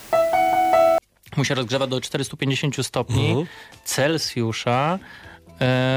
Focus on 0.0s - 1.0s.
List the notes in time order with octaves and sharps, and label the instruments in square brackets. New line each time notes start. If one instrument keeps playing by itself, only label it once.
[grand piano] E5
F#5
F#5
E5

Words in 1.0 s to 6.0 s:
Mu się rozgrzewa do 450 stopni Mhm. Celsjusza.